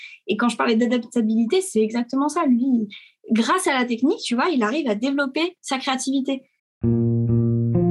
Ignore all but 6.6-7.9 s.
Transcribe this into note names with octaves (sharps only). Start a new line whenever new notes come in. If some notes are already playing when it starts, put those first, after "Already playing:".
A#2
A#2
F3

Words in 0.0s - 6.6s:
Et quand je parlais d'adaptabilité, c'est exactement ça. Lui, grâce à la technique, tu vois, il arrive à développer sa créativité.